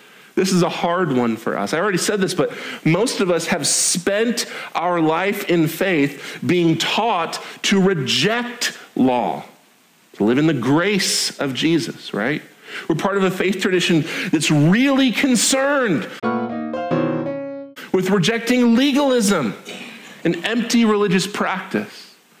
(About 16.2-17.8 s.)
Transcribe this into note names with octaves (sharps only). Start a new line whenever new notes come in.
A#2 A3 B4 F#5 C#6 F6
A#3 D#4
C5 F5
B2 D#3 E3 C5 C#5
C#4